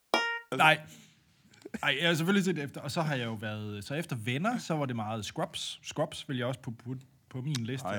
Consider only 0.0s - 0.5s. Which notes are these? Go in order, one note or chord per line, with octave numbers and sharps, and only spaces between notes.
A#4